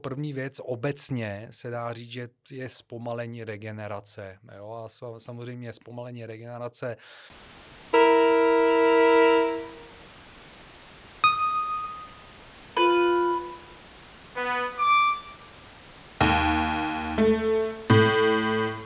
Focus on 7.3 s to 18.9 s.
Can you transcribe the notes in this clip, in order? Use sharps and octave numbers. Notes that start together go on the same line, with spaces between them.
E4 A#4
D#6
F4 B4
B3
D6
D#2
A3
A2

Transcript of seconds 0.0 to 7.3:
první věc. Obecně se dá říct, že je zpomalení regenerace. Jo? A samozřejmě zpomalení regenerace